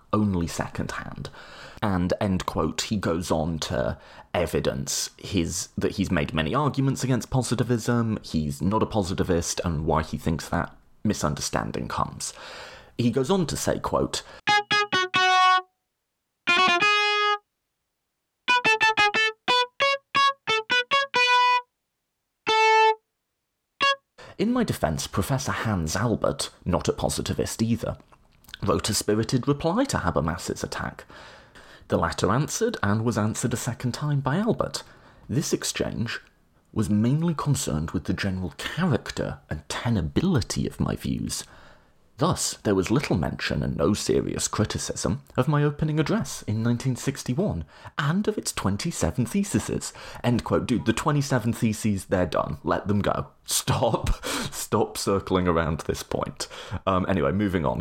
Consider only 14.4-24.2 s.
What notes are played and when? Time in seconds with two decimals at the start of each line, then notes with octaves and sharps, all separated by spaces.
14.49 G#4
14.72 G#4
14.94 F#4
15.16 F#4
16.49 F4
16.59 F#4
16.69 F4
16.82 G#4
18.49 B4
18.66 A4
18.82 A4
18.99 G#4
19.16 A4
19.49 B4
19.82 C#5
20.16 C#5
20.49 A4
20.71 B4
20.93 C#5
21.16 B4
22.49 A4
23.83 C#5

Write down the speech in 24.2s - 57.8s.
In my defence, Professor Hans Albert, not a positivist either, wrote a spirited reply to Habermas's attack. The latter answered, and was answered a second time by Albert. This exchange was mainly concerned with the general character and tenability of my views. Thus, there was little mention and no serious criticism of my opening address in 1961 and of its 27 theses. End quote. Dude, the 27 theses, they're done. Let them go. Stop. Stop circling around this point. Um, anyway, moving on.